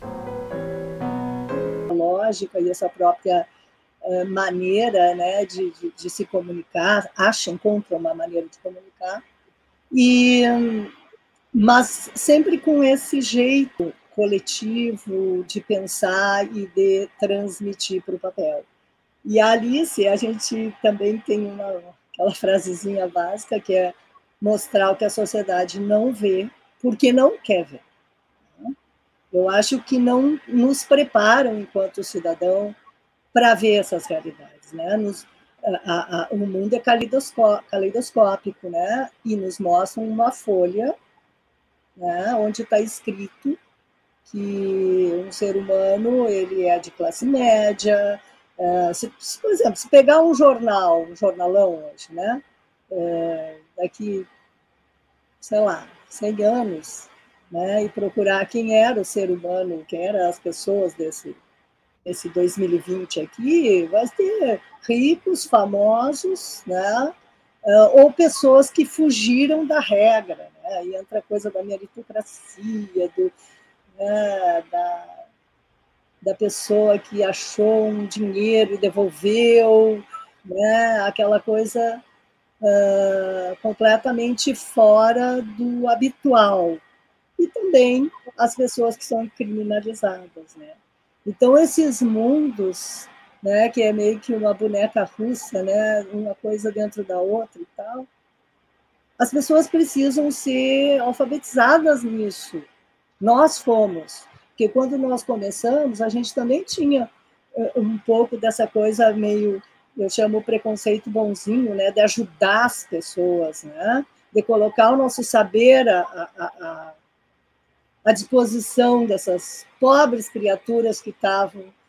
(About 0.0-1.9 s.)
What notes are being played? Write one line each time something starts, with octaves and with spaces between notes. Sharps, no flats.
A2 F#3 B3 C5
B4
E3 G3 C4 C#5
B2 F#3 B3
E3 G#3 C#4 C5